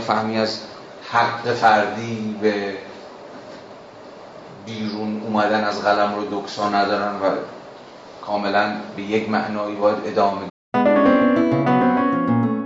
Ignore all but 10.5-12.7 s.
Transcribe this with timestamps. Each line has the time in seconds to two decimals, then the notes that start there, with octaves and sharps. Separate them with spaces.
10.74 G#3 B3
10.85 D4
10.90 E4
10.96 C#4
11.05 B3 C4
11.21 B3
11.36 E4
11.51 C#3
11.66 F#3 B3
11.81 B3 C4
11.97 C4 C#4
12.12 F3
12.27 A#2
12.43 A3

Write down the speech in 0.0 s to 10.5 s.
فهمی از حق فردی به بیرون اومدن از قلم رو دکسا ندارن و کاملا به یک معنایی باید ادامه